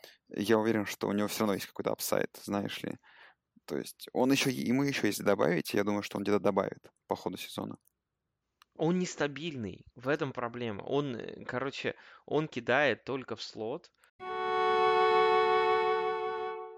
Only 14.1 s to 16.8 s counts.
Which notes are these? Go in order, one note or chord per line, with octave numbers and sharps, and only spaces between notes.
F#4 A4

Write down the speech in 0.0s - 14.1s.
я уверен, что у него все равно есть какой-то апсайд, знаешь ли. То есть он еще, ему еще если добавить, я думаю, что он где-то добавит по ходу сезона. Он нестабильный, в этом проблема. Он, э, короче, он кидает только в слот,